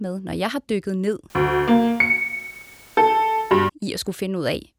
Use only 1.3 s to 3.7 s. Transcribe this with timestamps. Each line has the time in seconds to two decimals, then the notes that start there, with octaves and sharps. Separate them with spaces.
1.35 D2
1.68 A#3
2.00 C#7
2.97 A4
3.51 G2